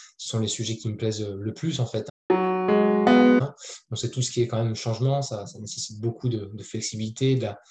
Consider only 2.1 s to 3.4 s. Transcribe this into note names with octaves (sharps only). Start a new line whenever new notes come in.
F#3
G#3
B3